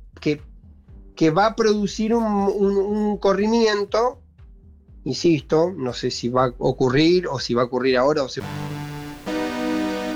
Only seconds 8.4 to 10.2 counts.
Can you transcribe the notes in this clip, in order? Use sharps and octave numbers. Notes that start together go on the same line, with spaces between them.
G2 D3
D3
G3 B3 D#4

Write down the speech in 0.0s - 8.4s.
que, va a producir un, un- un corrimiento, insisto, no sé si va a ocurrir o si va a ocurrir ahora o si